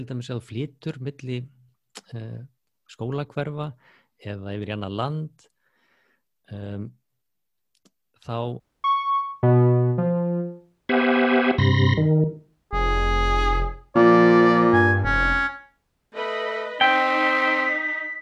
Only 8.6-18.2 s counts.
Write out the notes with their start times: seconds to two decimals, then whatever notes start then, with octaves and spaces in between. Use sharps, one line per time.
8.84 C#6
9.43 B2
9.98 F3
10.89 B3 G4 C5 E5 F#5 G#5
11.58 G2 C3 B5 C6 A#6
11.97 D#3
12.73 F1 G#4
13.96 A#2 F3 D5
14.73 G2 G#5
15.04 F1 C#4
16.15 A3 B4 D#5 B5
16.81 C4 D#4 G5 B6